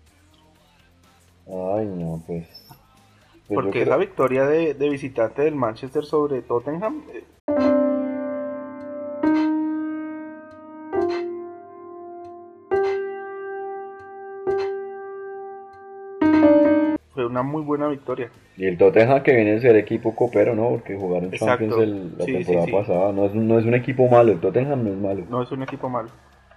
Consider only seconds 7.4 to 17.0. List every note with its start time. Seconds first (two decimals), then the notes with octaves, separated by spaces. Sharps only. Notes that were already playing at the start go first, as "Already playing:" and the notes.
7.48 D4
7.56 C4
7.64 D4
9.23 D#4
10.93 G4
10.97 F4
12.71 G4
14.47 G4
16.21 D#4
16.33 D#4
16.43 D4
16.65 D#4